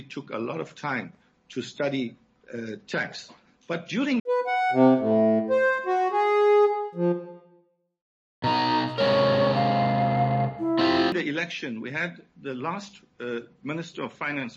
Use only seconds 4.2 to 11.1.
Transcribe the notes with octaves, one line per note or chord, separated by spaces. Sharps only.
B4
F#5
C3
A2
C5
F#4
G#4
F3
B2 D#4 A#5
C3 G#3 A#4 C#5
F5
E4
C4 F4 G4